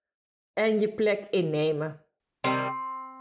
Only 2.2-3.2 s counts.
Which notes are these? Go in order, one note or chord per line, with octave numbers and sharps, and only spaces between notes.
C3 D#3 G3 C4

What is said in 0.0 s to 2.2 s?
en je plek innemen.